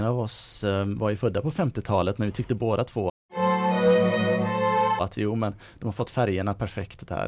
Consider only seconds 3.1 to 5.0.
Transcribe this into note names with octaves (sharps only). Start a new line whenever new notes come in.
A2 F#3 A4 C5
B4 D#5
B4 D#5
A4 C5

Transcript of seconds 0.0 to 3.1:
av oss eh, var ju födda på 50-talet men vi tyckte båda två